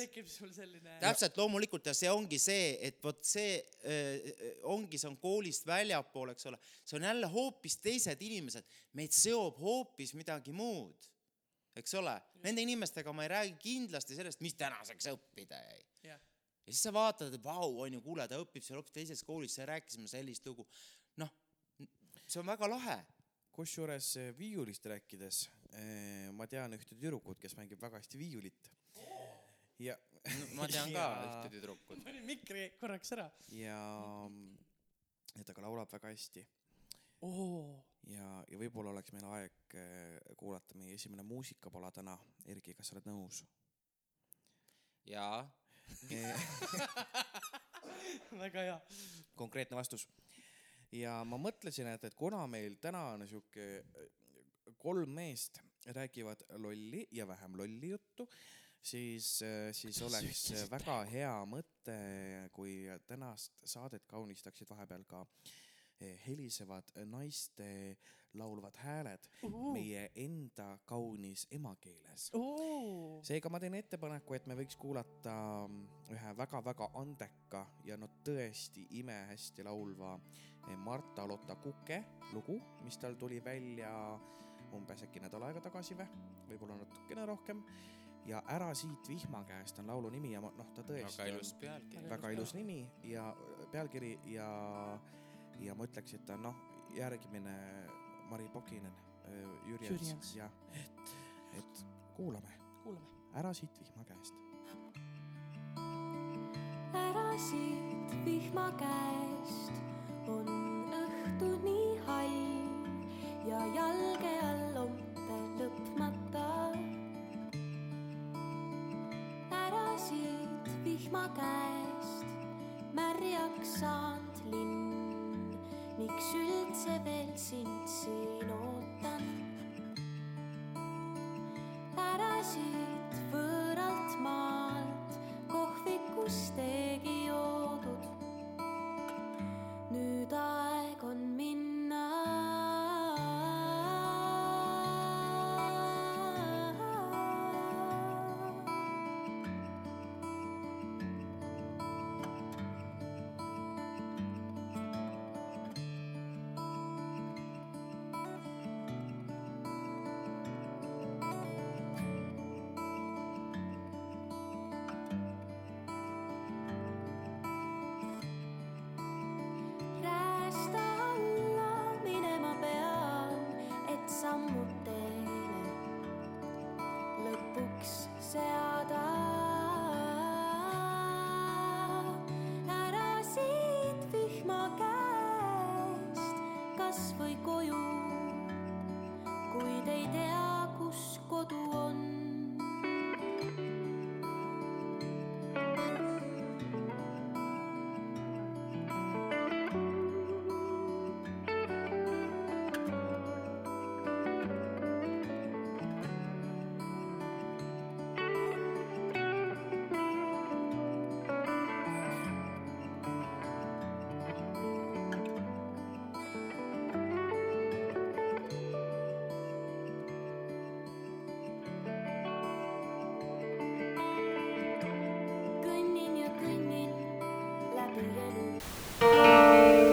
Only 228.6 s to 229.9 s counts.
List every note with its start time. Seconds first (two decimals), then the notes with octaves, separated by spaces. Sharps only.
229.01 A#3
229.13 D4
229.24 A3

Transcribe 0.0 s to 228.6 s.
tekib sul selline. täpselt, loomulikult ja see ongi see, et vot see äh, ongi, see on koolist väljapool, eks ole, see on jälle hoopis teised inimesed, meid seob hoopis midagi muud eks ole, nende inimestega ma ei räägi kindlasti sellest, mis tänaseks õppida jäi yeah.. ja siis sa vaatad, et vau, on ju, kuule, ta õpib seal hoopis teises koolis, see rääkis mulle sellist lugu. noh, see on väga lahe. kusjuures eh, viiulist rääkides eh, ma tean ühte tüdrukut, kes mängib väga hästi viiulit ja no, ma tean ka ja... ühte tüdrukut. panin mikri korraks ära. ja, ja ta ka laulab väga hästi oh ja, ja võib-olla oleks meil aeg äh, kuulata meie esimene muusikapala täna. Erki, kas sa oled nõus? jaa väga hea. konkreetne vastus. ja ma mõtlesin, et, et kuna meil täna on sihuke äh, kolm meest räägivad lolli ja vähem lolli juttu, siis, äh, siis oleks väga hea mõte, kui tänast saadet kaunistaksid vahepeal ka äh, helisevad naiste laulvad hääled uh. meie enda kaunis emakeeles seega ma teen ettepaneku, et me võiks kuulata mm, ühe väga-väga andeka ja no tõesti imehästi laulva eh, Marta-Lotta Kuke lugu, mis tal tuli välja umbes äkki nädal aega tagasi või, võib-olla natukene rohkem ja Ära siit vihma käest on laulu nimi ja noh, ta tõesti. väga ilus pealkiri. väga ilus nimi ja pealkiri ja ja ma ütleks, et ta on noh, järgimine Mari Pokinen, äh, Jüri Ots, jah, et, et kuulame kuulame. Ära siit vihma käest. ära siit vihma käest on õhtu nii hall ja jalge all omte lõpmata. ära siit vihma käest märjaks saanud linn, miks üldse veel sind siin ootan? ära siit võõralt maalt kohvikus teegi joodud. nüüd aeg on minna.